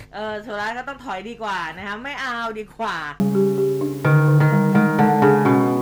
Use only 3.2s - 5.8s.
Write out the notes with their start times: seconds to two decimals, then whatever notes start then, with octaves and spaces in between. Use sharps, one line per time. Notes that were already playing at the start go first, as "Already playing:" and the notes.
Already playing: C#3 G3
3.35 G4
3.58 G4
3.81 D4
4.04 D3 D#3
4.28 D3
4.40 D#3
4.52 G3
4.75 D#3 G#3
4.99 D3 G#3
5.22 C#3 D4
5.45 B2 C#4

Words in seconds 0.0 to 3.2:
เออสุดท้ายก็ต้องถอยดีกว่านะคะไม่เอาดีกว่า